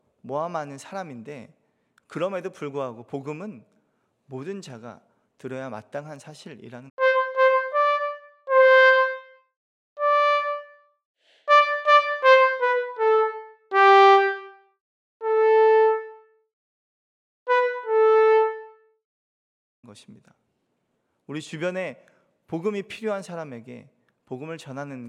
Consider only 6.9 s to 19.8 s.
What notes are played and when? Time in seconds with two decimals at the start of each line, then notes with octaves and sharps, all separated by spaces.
7.00 C5
7.37 C5
7.74 D5
8.50 C5
9.99 D5
11.49 D5
11.87 D5
12.24 C5
12.61 B4
12.99 A4
13.74 G4
15.24 A4
17.49 B4
17.86 A4